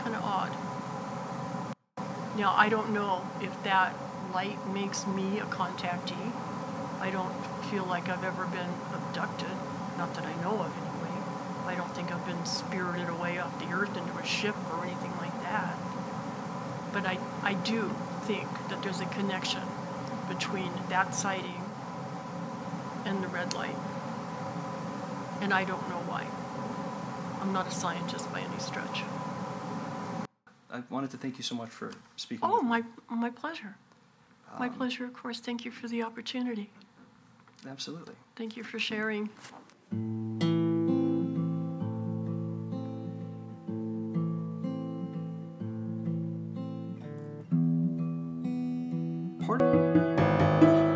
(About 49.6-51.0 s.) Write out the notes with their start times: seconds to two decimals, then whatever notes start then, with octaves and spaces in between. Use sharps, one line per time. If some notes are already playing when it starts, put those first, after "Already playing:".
Already playing: E3 B3 C#5
49.73 E3
49.95 E3
50.18 G#1
50.40 G#1
50.61 E4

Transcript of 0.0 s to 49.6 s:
kind of odd. Now, I don't know if that light makes me a contactee. I don't feel like I've ever been abducted, not that I know of anyway. I don't think I've been spirited away off the earth into a ship or anything like that. But I, I do think that there's a connection between that sighting and the red light. And I don't know why. I'm not a scientist by any stretch. I wanted to thank you so much for speaking. Oh, my my pleasure. My Um, pleasure, of course. Thank you for the opportunity. Absolutely. Thank you for sharing. Part